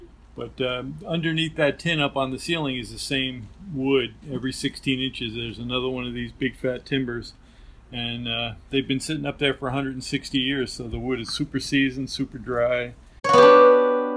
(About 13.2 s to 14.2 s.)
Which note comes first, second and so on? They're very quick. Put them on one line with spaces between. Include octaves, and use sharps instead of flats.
C#5 F#4 B3 G4 D4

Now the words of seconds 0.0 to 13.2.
But um, underneath that tin up on the ceiling is the same wood. Every 16 inches, there's another one of these big fat timbers. And uh, they've been sitting up there for 160 years, so the wood is super seasoned, super dry,